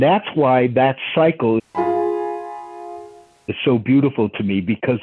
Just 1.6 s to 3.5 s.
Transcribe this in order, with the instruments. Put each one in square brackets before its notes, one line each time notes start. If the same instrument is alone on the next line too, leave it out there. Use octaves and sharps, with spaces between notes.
[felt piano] F4 G#4 G#5 B5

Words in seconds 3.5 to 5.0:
is so beautiful to me because